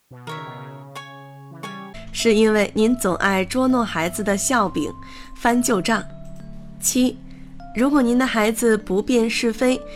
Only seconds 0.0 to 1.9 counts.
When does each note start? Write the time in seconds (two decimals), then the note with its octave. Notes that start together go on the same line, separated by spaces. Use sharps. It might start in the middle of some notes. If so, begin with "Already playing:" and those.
0.11 B2
0.27 D#3 A#4 C#5 E5
0.37 C#3
0.46 B2
0.57 C#3
0.95 C#5 G#5 C#6
1.51 E3
1.63 G3 C#5 G#5 C#6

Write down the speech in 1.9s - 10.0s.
是因为您总爱捉弄孩子的笑柄，翻旧账。七，如果您的孩子不辨是非，